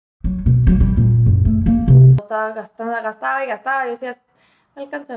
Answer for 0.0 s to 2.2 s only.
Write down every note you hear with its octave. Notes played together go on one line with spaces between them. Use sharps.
F#3
B2
F#3
G3
A#2
F#2
A3
A#3
C3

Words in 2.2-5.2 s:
estaba gastando, gastaba y gastaba, y yo decía, me alcanza,